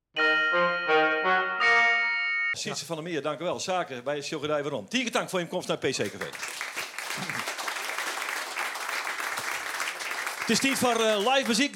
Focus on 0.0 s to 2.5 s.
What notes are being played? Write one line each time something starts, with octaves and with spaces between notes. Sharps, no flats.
D#3 F6 A#6 D#7 F#7
F3
D#3
F#3
A#3 D#6 A#6 C#7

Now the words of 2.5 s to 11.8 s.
Sietse van der Meer, dank u wel. Zaken bij Sjogedij waarom. Tieke dank voor je komst naar PC Café. Het is tijd voor eh, live muziek.